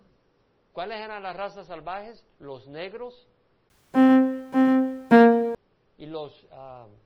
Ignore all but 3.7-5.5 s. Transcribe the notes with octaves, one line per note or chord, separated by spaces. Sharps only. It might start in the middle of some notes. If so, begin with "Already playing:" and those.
C4
C4
A#3